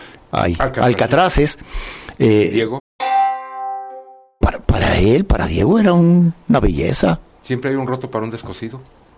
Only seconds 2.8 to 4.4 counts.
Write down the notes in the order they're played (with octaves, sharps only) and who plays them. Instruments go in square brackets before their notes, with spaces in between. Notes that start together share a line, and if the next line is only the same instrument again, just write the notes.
[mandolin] C4 G4